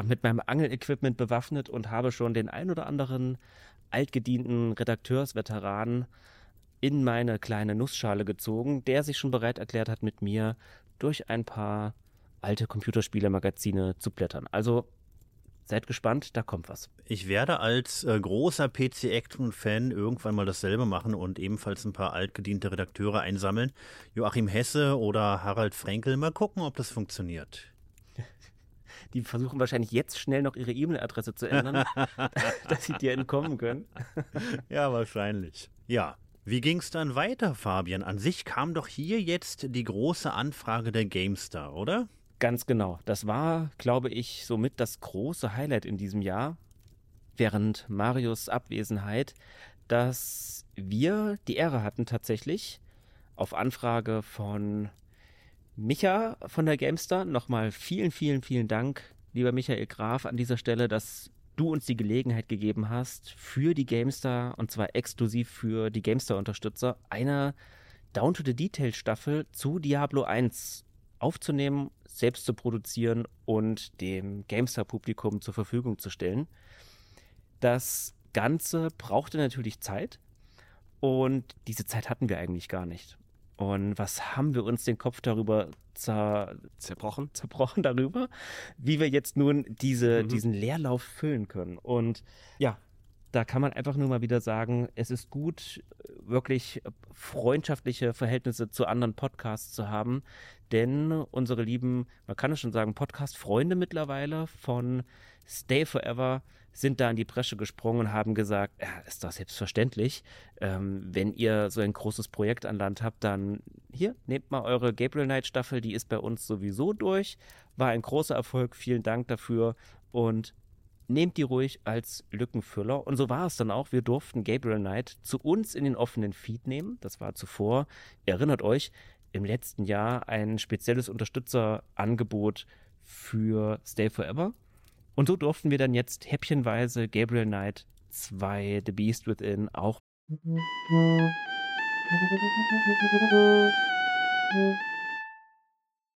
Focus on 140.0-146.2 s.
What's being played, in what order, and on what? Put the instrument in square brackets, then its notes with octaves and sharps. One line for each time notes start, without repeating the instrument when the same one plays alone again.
[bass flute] D#3
E3
[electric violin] B5
[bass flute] E3 [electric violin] B5
[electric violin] G#5
G5
A5
[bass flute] F3 [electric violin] A5
[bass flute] F#3
G3
[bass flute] G#3 [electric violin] A#5
[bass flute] A3
[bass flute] A3 [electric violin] A5
[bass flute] G#3
[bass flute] G#3 [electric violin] G#5
[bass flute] G#3
A3
[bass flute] G#3 [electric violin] G5
[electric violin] F#5
[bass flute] G3 [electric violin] G#5
[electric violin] A5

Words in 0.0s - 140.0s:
mit meinem Angelequipment bewaffnet und habe schon den ein oder anderen altgedienten Redakteursveteranen in meine kleine Nussschale gezogen, der sich schon bereit erklärt hat, mit mir durch ein paar alte Computerspielemagazine zu blättern. Also seid gespannt, da kommt was. Ich werde als äh, großer PC Action Fan irgendwann mal dasselbe machen und ebenfalls ein paar altgediente Redakteure einsammeln. Joachim Hesse oder Harald Frenkel, mal gucken, ob das funktioniert. Die versuchen wahrscheinlich jetzt schnell noch ihre E-Mail-Adresse zu ändern, dass sie dir entkommen können. ja, wahrscheinlich. Ja, wie ging's dann weiter, Fabian? An sich kam doch hier jetzt die große Anfrage der GameStar, oder? Ganz genau. Das war, glaube ich, somit das große Highlight in diesem Jahr, während Marius Abwesenheit, dass wir die Ehre hatten tatsächlich auf Anfrage von Micha von der GameStar. Nochmal vielen, vielen, vielen Dank, lieber Michael Graf, an dieser Stelle, dass du uns die Gelegenheit gegeben hast, für die GameStar, und zwar exklusiv für die GameStar-Unterstützer, eine Down-to-the-Detail-Staffel zu Diablo 1 aufzunehmen, selbst zu produzieren und dem GameStar-Publikum zur Verfügung zu stellen. Das Ganze brauchte natürlich Zeit und diese Zeit hatten wir eigentlich gar nicht. Und was haben wir uns den Kopf darüber zer zerbrochen? Zerbrochen darüber, wie wir jetzt nun diese, mhm. diesen Leerlauf füllen können. Und ja, da kann man einfach nur mal wieder sagen, es ist gut, wirklich freundschaftliche Verhältnisse zu anderen Podcasts zu haben, denn unsere lieben, man kann es schon sagen, Podcast-Freunde mittlerweile von Stay Forever sind da in die Bresche gesprungen und haben gesagt, ja, ist doch selbstverständlich, ähm, wenn ihr so ein großes Projekt an Land habt, dann hier, nehmt mal eure Gabriel Knight Staffel, die ist bei uns sowieso durch, war ein großer Erfolg, vielen Dank dafür. Und nehmt die ruhig als Lückenfüller. Und so war es dann auch. Wir durften Gabriel Knight zu uns in den offenen Feed nehmen. Das war zuvor, erinnert euch, im letzten Jahr ein spezielles Unterstützerangebot für Stay Forever. Und so durften wir dann jetzt häppchenweise Gabriel Knight 2 The Beast Within auch